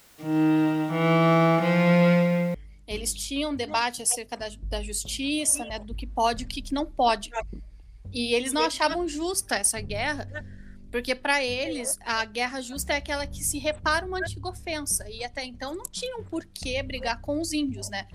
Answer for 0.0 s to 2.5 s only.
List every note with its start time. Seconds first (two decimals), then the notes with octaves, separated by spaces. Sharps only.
0.22 D#3
0.92 E3
1.62 F3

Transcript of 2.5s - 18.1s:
Eles tinham um debate acerca da, da justiça, né, do que pode e o que, que não pode. E eles não achavam justa essa guerra, porque para eles a guerra justa é aquela que se repara uma antiga ofensa. E até então não tinham por que brigar com os índios, né?